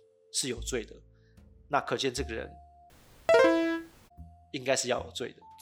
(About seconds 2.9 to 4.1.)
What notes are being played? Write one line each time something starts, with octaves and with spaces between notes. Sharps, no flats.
E5
A#4
C5
E4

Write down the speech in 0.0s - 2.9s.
是有罪的，那可见这个人